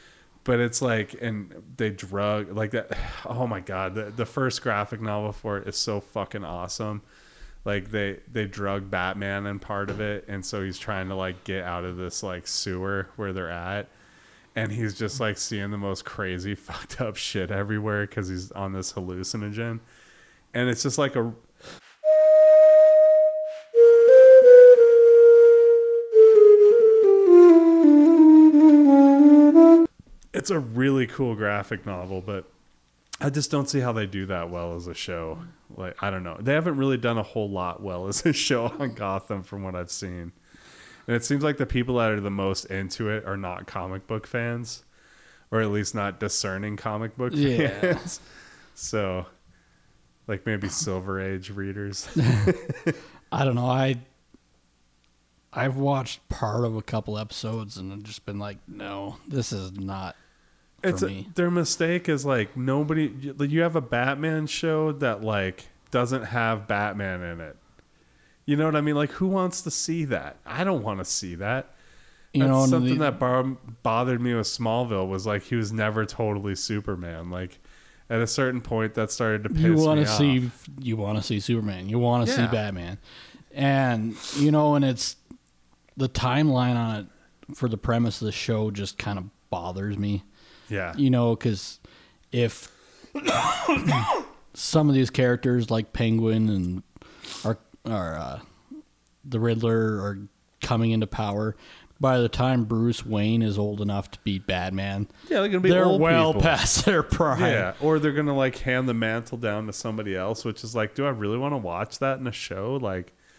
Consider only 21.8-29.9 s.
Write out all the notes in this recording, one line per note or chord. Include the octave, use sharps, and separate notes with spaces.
D#5
A#4
C5
B4
A#4
A4
G#4
G#4
A#4
A4
G4
F4
E4
D4
E4
D#4
D4
D#4
D4
C#4
D4
E4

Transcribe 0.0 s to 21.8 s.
but it's like and they drug like that oh my god the, the first graphic novel for it is so fucking awesome. Like they they drug batman in part of it and so he's trying to like get out of this like sewer where they're at. And he's just like seeing the most crazy fucked up shit everywhere because he's on this hallucinogen. And it's just like a